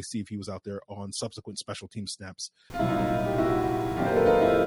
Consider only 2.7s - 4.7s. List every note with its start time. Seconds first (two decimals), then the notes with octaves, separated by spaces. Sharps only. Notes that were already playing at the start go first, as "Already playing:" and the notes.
2.74 F4
2.79 C2 A#2 F#3 E4
2.89 D#4 F4
2.98 E4
3.26 G4
3.38 E4 F#4
3.96 F#2 D#3 F#3 A#3 D4 F4 G4
4.06 A#4 C5
4.16 A4 B4
4.26 D#4 F4
4.42 E4